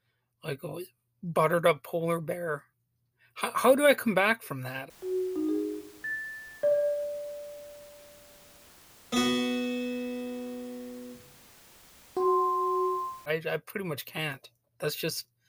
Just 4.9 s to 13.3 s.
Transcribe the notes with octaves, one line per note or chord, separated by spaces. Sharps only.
F#4
D#4
G#4
A6
D5
B3 F#4
F#4 C6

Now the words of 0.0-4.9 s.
like oh, buttered up polar bear. How, how do I come back from that?